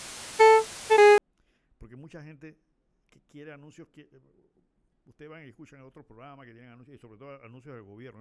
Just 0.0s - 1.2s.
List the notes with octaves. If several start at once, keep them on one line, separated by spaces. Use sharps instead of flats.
A4
A4
G#4